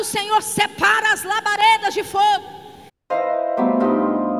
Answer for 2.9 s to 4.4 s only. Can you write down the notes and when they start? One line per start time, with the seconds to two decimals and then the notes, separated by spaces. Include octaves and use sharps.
3.10 E4 B4 C5 D#5 F5 A#5
3.57 F#3 G3 A3 B3 C5 D6
3.80 G2 D#4 F4 D#5